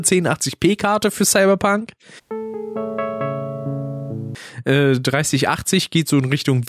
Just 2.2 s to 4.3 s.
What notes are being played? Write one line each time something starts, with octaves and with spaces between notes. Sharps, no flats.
A3 A4
G#4
A3 C#5 E5
C#5 E5
C#3 C#5 E5
C#3
A2